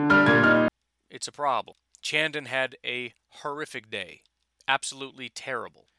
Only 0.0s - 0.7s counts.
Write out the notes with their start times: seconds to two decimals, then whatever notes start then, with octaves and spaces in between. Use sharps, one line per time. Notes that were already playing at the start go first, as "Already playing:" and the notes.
Already playing: D3
0.10 G3 F6
0.26 A#2 G#6
0.44 D#4 F6